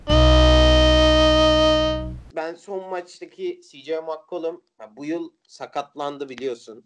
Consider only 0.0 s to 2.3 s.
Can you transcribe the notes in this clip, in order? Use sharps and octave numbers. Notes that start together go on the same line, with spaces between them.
B1 D#4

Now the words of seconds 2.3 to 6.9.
Ben son maçtaki CJ McCollum bu yıl sakatlandı biliyorsun.